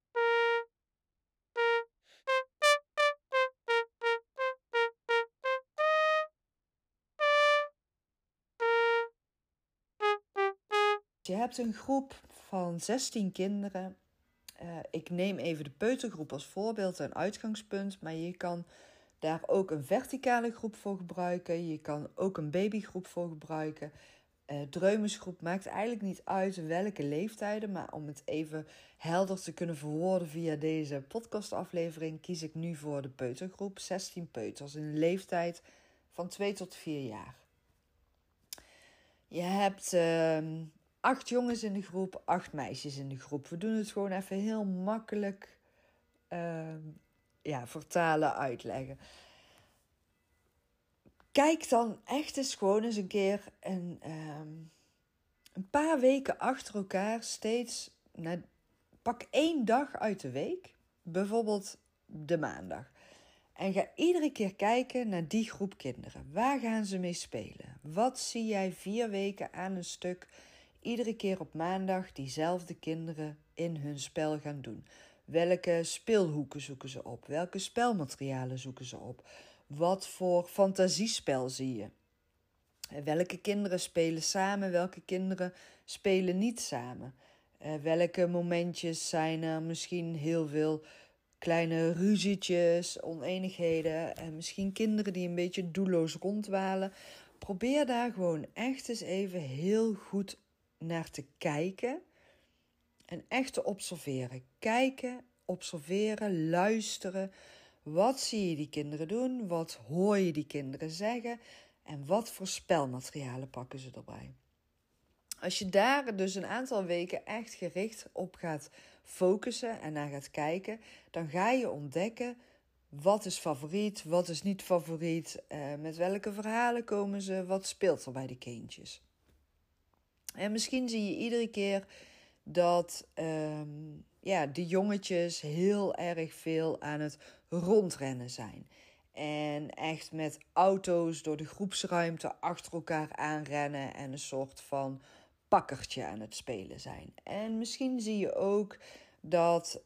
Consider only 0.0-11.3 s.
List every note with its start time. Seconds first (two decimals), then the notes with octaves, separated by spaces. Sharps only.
0.16 A#4
1.57 A#4
2.28 C5
2.62 D5
2.98 D5
3.33 C5
3.69 A#4
4.03 A#4
4.39 C5
4.74 A#4
5.09 A#4
5.45 C5
5.79 D#5
7.21 D5
8.61 A#4
10.02 G#4
10.37 G4
10.72 G#4